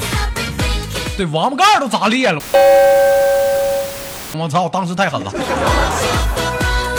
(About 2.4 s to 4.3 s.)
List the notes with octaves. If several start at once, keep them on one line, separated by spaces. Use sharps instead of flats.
C#5 G5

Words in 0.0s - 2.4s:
对，王八盖儿都砸裂了！